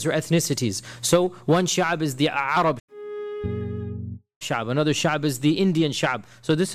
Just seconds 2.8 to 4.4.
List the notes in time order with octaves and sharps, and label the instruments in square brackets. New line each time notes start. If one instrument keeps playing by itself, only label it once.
[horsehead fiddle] G#4
[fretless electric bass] F#2 A#2